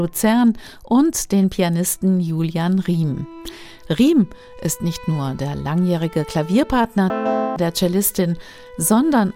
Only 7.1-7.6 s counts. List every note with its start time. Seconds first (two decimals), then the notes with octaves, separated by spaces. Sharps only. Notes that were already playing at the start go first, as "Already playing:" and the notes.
Already playing: A3 C4 E4
7.25 C4 E4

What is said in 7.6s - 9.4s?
der Cellistin, sondern